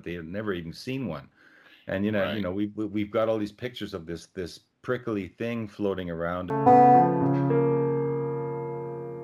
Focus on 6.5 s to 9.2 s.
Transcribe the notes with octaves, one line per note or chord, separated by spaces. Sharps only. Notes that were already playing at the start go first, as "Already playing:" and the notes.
Already playing: C#3 A3
C#3 B3
F3
C#3
A#3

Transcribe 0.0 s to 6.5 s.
they have never even seen one and you know right. you know we've we have got all these pictures of this this prickly thing floating around